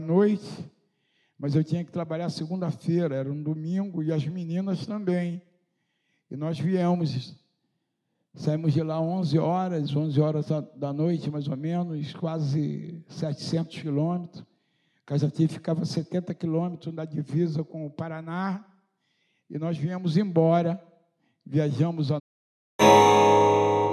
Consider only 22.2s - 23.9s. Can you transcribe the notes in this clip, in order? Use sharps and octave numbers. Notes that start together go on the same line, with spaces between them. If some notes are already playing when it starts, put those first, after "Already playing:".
G#2 D#3 E3 B3 C#4